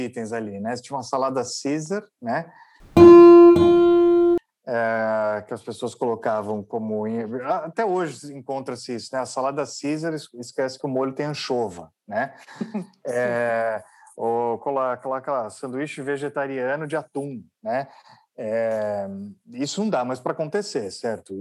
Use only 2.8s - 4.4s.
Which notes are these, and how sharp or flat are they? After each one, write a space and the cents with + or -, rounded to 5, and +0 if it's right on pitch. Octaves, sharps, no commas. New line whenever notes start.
F4 -25
F4 -15